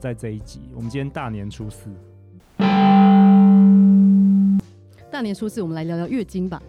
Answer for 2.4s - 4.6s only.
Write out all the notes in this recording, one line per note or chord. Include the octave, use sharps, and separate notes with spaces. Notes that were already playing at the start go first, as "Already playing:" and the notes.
G3 A4 G5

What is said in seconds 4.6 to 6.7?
大年初四，我们来聊聊月经吧。